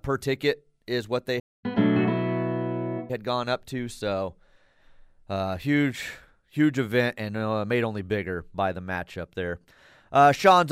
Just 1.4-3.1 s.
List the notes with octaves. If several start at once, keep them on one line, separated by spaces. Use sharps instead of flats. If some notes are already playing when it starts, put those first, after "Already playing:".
B3
B2 F#3 A3 D4
F#4
B3 E4